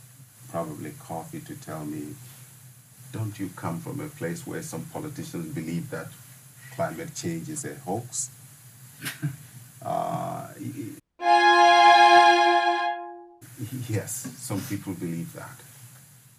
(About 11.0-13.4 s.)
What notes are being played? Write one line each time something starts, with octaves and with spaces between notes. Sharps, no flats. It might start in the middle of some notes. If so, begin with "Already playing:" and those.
F4 G#5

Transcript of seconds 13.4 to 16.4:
yes, some people believe that.